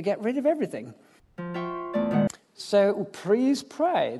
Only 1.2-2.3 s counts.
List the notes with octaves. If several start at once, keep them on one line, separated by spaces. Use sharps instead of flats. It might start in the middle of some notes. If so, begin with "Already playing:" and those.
F3
F4 E5 G5 C#6
E2 A3 D5
A#2 D#3 G#3 F#5